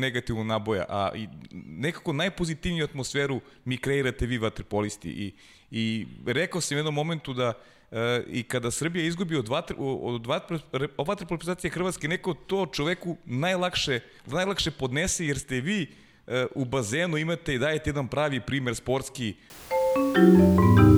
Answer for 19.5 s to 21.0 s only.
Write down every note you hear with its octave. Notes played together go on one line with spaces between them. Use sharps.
C5 A5
C#4
F#3 E4 F4 G4
F2 D5
G#2 B3
D#2 C3 D#4 G4